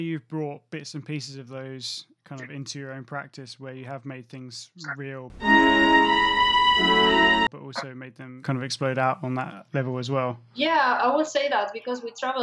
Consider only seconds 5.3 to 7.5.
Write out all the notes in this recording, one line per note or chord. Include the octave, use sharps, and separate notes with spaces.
G#3 C#4 E4 A#5
B5
F#3 A3 C#4 E4
A#5